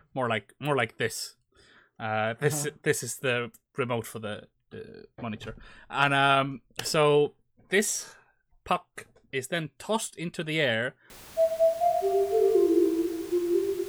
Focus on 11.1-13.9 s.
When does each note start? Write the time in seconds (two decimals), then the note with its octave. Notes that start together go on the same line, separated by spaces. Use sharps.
11.37 E5
11.59 E5
11.81 F5
12.02 G4
12.32 A4
12.43 G4
12.55 F4
12.66 E4
13.31 F4
13.53 G4